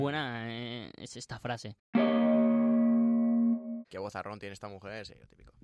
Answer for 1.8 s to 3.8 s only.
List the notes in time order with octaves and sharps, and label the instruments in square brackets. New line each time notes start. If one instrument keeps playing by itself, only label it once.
[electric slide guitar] A#3 G4 C#5 D#5